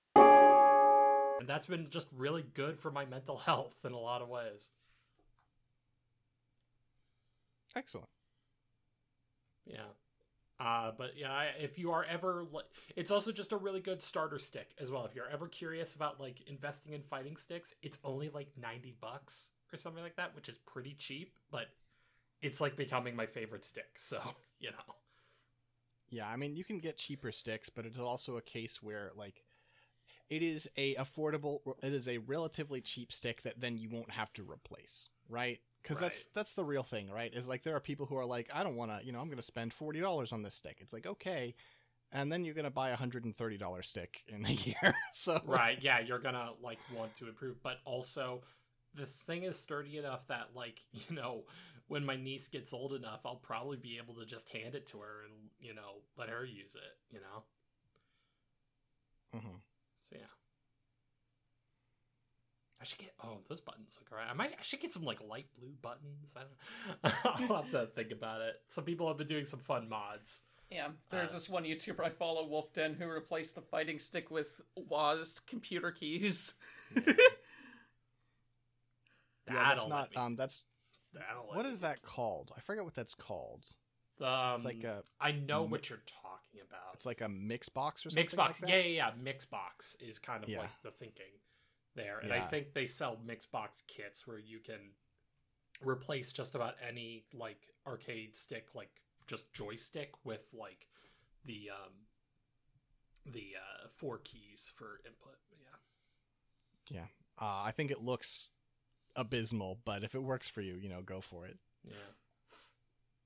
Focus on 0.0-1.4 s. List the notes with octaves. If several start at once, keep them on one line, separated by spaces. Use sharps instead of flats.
G#4 C#5 D6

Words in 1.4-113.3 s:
And that's been just really good for my mental health in a lot of ways excellent. Yeah. Uh, but yeah I- if you are ever it's also just a really good starter stick as well. If you're ever curious about like investing in fighting sticks it's only like 90 bucks or something like that which is pretty cheap but it's like becoming my favorite stick so you know. Yeah i mean you can get cheaper sticks but it's also a case where like it is a affordable it is a relatively cheap stick that then you won't have to replace right because that's Right. that's the real thing right? Is like there are people who are like i don't want to you know i'm going to spend $40 on this stick. It's like okay. And then you're going to buy a $130 stick in a year so right yeah you're gonna like want to improve. But also this thing is sturdy enough that like you know when my niece gets old enough i'll probably be able to just hand it to her and you know let her use it you know? Mhm. so yeah I should get oh those buttons look alright. I might I should get some like light blue buttons. I don't I'll have to think about it. Some people have been doing some fun mods. Yeah, there's Uh, this one YouTuber I follow, Wolfden, who replaced the fighting stick with WASD computer keys. yeah that's not um that's that'll let what me is that called i forget what that's called Um, it's like a I know what you're talking about. it's like a mix box or something Mixbox, like that? yeah, yeah, yeah. Mixbox is kind of Yeah. like the thinking there, and I think they sell Mixbox kits where you can replace just about any like arcade stick, like just joystick, with like the um the uh four keys for input. Yeah, yeah uh, i think it looks abysmal but if it works for you you know go for it yeah,